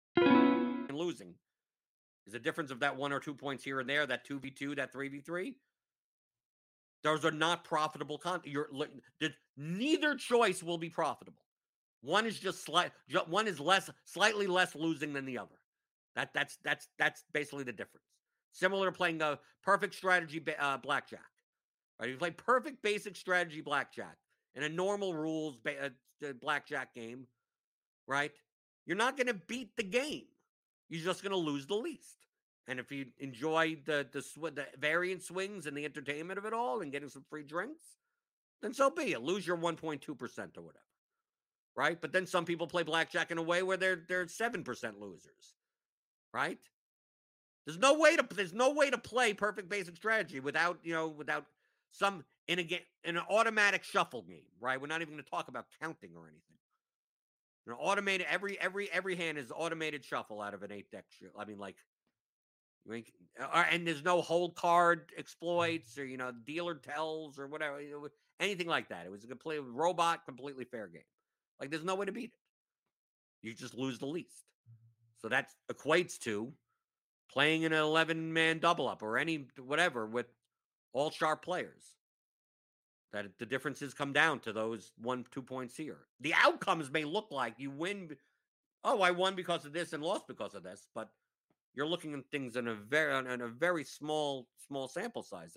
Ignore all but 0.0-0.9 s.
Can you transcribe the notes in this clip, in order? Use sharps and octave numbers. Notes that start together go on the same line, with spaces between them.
B3 C#4 E4 F4 B4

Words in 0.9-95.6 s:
and losing is a difference of that one or two points here and there, that 2v2, that 3v3. Those are not profitable content. You're neither choice will be profitable. One is just slight one is less slightly less losing than the other. That that's that's that's basically the difference. Similar to playing a perfect strategy uh, blackjack. Right? You play perfect basic strategy blackjack in a normal rules ba- uh, blackjack game, right? You're not going to beat the game. You're just going to lose the least. And if you enjoy the the, the variant swings and the entertainment of it all and getting some free drinks, then so be it. Lose your 1.2% or whatever. Right? But then some people play blackjack in a way where they're they're 7% losers. Right? There's no way to there's no way to play perfect basic strategy without, you know, without some in a game in an automatic shuffle game, right? We're not even going to talk about counting or anything. You know, automated every every every hand is automated shuffle out of an eight deck. Sh- I mean, like, uh, and there's no hold card exploits or you know dealer tells or whatever, anything like that. It was a complete robot, completely fair game. Like, there's no way to beat it. You just lose the least. So that equates to playing an 11 man double up or any whatever with all sharp players. That the differences come down to those one, two points here. The outcomes may look like you win. Oh, I won because of this and lost because of this, but you're looking at things in a very in a very small small sample size.